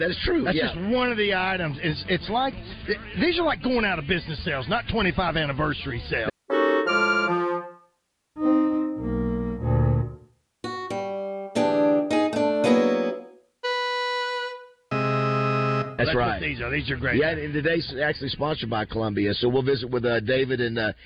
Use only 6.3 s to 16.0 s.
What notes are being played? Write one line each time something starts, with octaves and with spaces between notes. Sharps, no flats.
A#3 C#4 D#4 F#4 G4 A4
A2 F3 G#3 D6 F6
F3
C4 D#4
B1 A#3
D2 A#2
F#4
G3
D2 E3 D4 G4 G#4
D#4 G#4
A3 D4
F#3 A#3 B3 E4 G#4
B4
C3 G#3 D#5 E5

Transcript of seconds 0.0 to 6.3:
That is true. That's yeah. just one of the items. It's it's like these are like going out of business sales, not 25 anniversary sales.